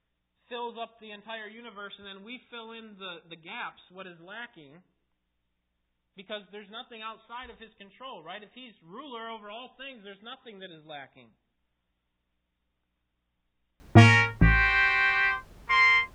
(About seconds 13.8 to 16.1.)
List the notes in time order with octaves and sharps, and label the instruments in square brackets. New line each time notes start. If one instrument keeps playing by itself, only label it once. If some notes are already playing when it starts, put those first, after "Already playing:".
[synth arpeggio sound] A2 A#3 [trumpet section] C#4 A#4
[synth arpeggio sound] A1 [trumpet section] F#4 G4 C5
[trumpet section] A#3 C6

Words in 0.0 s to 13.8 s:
fills up the entire universe and then we fill in the, the gaps, what is lacking, because there's nothing outside of his control, right? If he's ruler over all things, there's nothing that is lacking.